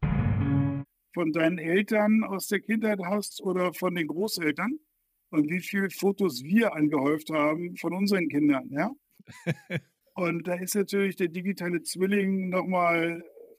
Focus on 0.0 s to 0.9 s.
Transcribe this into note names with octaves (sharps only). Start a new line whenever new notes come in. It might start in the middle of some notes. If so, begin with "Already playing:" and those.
A#1 D3 F3 G#3
G2 A#2 A#3
C#3 C#4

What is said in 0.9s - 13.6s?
von deinen Eltern aus der Kindheit hast oder von den Großeltern und wie viele Fotos wir angehäuft haben von unseren Kindern. Ja? und da ist natürlich der digitale Zwilling nochmal